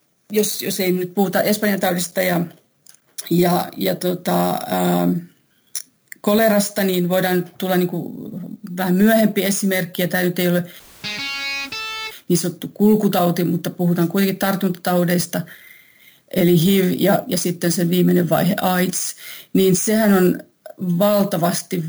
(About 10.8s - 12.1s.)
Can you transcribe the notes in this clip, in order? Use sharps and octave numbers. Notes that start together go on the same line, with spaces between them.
G#3
C#4
A4